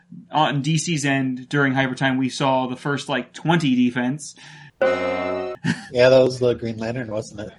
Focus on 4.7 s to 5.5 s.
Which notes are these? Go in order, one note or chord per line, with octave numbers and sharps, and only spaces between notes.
F#2 C4 F#4 C5 D#5 E6